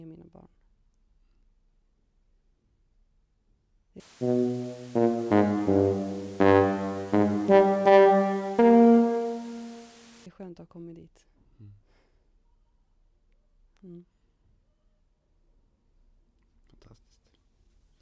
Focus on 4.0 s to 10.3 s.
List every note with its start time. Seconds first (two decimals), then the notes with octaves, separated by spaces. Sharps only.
4.22 B2
4.95 A#2
5.31 G#2
5.67 G2
6.40 G2
7.13 G#2
7.49 G3
7.86 G3
8.59 A#3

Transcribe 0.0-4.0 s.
och mina barn. Det